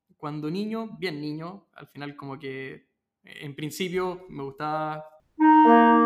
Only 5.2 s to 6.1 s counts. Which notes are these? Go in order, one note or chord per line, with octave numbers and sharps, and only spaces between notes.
D#4
A#3